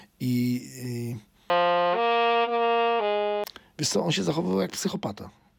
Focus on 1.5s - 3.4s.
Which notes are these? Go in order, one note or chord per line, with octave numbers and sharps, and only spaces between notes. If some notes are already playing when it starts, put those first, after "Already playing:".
Already playing: F3
A#3
A#3
G#3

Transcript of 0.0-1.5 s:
i, i